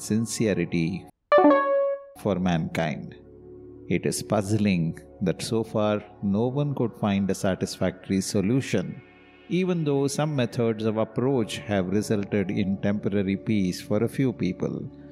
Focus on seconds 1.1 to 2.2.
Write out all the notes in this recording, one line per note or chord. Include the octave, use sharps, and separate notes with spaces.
D5
F#4
D4
C#5